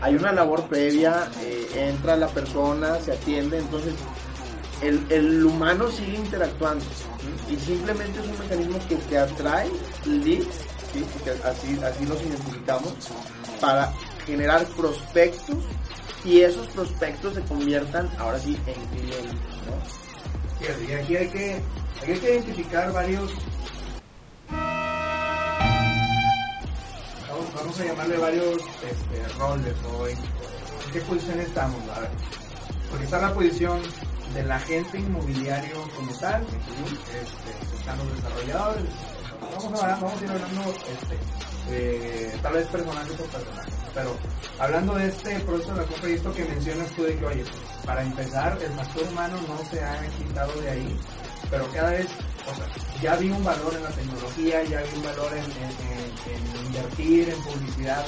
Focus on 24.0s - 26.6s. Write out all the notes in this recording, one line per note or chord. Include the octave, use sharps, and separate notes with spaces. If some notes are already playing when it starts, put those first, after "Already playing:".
E2 D#4 E5
A1 A#2 G5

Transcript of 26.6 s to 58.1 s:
vamos, vamos a llamarle varios este, roles en, en qué posición estamos. A ver, porque está la posición del agente inmobiliario como tal, este, están los desarrolladores, vamos a, vamos a ir hablando este, eh, tal vez personaje por personaje, pero hablando de este proceso de la compra y esto que mencionas tú de que, oye, para empezar, el factor humano no se ha quitado de ahí, pero cada vez, o sea, ya vi un valor en la tecnología, ya vi un valor en, invertir en publicidad